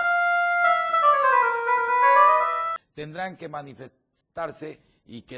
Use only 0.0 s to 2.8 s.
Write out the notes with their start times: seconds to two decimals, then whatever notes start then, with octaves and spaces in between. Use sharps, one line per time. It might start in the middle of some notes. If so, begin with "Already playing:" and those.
Already playing: F5
0.64 E5
0.93 E5
1.02 D5
1.13 C#5
1.23 C5
1.32 B4
1.42 A#4
1.52 A#4
1.66 B4
1.77 A#4
1.87 B4
2.02 C#5
2.15 D5
2.27 D#5
2.40 E5